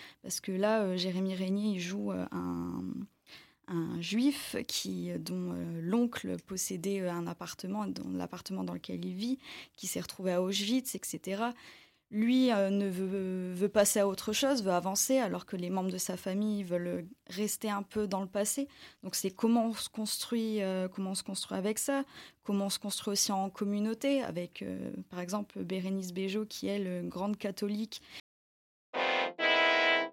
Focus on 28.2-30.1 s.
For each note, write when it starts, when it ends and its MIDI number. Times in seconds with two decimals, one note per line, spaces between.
28.94 29.24 51
28.94 29.24 53
28.94 29.24 55
28.94 29.24 57
28.94 29.24 59
28.94 29.24 60
29.40 30.01 51
29.40 30.01 56
29.40 30.01 59
29.40 30.01 60
29.40 30.01 64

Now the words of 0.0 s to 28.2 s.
Parce que là, euh, Jérémy Régnier, joue un, juif qui, dont l'oncle possédait un appartement, dans l'appartement dans lequel il vit, qui s'est retrouvé à Auschwitz, etc lui euh, ne veut, passer à autre chose, veut avancer, alors que les membres de sa famille veulent rester un peu dans le passé. Donc c'est comment on se construit, euh, comment on se construit avec ça, comment on se construit aussi en communauté, avec euh, par exemple Bérénice Bejo qui est une grande catholique,